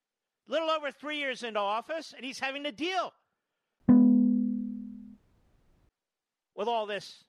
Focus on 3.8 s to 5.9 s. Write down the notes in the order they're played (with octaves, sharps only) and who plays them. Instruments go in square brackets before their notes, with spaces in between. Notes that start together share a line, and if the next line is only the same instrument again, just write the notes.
[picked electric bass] G#3 B3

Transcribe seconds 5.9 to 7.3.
with all this,